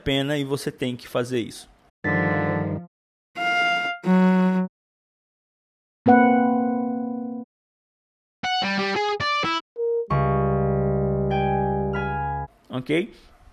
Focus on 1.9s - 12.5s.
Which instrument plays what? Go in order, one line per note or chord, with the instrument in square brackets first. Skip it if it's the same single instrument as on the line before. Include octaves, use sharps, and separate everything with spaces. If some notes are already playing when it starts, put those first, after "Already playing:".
[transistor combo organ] G2 D#3 [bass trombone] D3 [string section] F3 [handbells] A6 B6
[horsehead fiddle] F5
F#3
[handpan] A#3 C4 B4 F#5
[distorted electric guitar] F#5
G3
G3
G#4
D5
E4
[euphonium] A#4
[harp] C#2 C#6 [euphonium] G3
[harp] G5 G#5
G#5 B5 F6